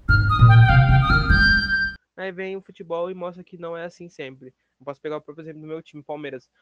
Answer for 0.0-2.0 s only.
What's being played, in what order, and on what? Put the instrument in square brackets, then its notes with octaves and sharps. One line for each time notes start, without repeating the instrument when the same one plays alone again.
[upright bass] G#2 [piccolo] F6
[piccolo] D#6
[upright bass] A#2
[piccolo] G5
G5
[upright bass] C3 [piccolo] F5
[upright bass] C#3 [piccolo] G5
[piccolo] D#6
[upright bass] D#3 [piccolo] F6
[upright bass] G#3 [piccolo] G6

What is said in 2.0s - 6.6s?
aí vem o futebol e mostra que não é assim sempre. Eu posso pegar o próprio exemplo do meu time, Palmeiras.